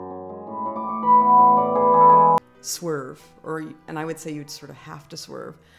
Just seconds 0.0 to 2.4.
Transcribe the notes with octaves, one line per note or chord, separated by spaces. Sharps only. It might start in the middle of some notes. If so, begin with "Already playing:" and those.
Already playing: F#2
C#4
G#3
A2
A2
D6
A2 C#6
E3 B5
B3
A2
A2 D5
E3 G#4
E3 G#4
A4
G#3 G#4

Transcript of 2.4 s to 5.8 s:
swerve, or and I would say you'd sort of have to swerve,